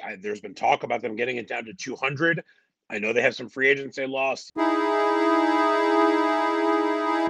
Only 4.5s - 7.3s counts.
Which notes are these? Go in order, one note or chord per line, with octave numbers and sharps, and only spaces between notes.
D#4 E4 G#4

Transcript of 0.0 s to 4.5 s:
I, there's been talk about them getting it down to 200. I know they have some free agents they lost.